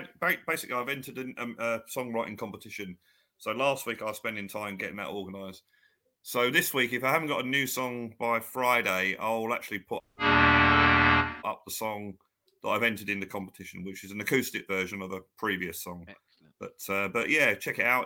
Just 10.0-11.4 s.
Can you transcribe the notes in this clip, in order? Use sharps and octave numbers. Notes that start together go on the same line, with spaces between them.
E2 B2 G3 A#3 D4 G#4
A4